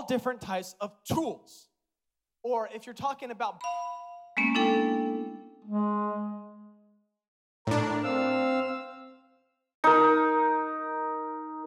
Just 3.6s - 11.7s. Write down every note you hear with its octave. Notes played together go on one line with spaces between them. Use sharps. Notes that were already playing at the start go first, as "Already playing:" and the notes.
F5 B5
G#3 A#3 B3 C#4
D4 E4 A4 G5
G#3
A2 D4 A#4
C4 F5 E6
D#4 A#4